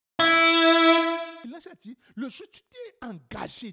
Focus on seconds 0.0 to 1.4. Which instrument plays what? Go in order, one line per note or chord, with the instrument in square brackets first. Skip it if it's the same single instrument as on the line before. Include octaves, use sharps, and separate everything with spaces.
[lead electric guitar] E4